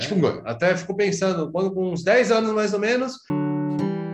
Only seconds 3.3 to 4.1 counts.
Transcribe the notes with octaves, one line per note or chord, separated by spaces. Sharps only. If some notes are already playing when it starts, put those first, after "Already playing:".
Already playing: D3 F#3
E3 G3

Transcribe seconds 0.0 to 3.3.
싶은 거예요. Até fico pensando, quando com uns 10 anos mais ou menos,